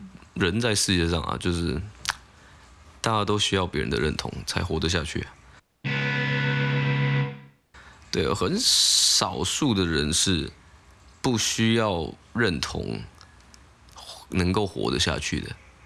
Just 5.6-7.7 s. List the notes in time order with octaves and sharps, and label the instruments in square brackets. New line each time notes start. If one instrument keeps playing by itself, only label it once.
[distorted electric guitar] C#2 B3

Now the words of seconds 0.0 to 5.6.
人在世界上啊，就是大家都需要别人的认同才活得下去。